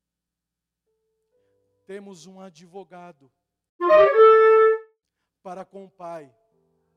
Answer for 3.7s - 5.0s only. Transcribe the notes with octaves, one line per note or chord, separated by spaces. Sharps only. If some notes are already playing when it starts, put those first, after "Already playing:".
F4
D#5
G4
C#5
A4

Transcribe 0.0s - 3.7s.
temos um advogado